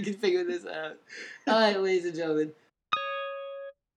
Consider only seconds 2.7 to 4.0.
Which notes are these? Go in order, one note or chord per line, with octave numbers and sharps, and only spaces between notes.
C#5 D#6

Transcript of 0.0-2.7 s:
can figure this out. All right, ladies and gentlemen,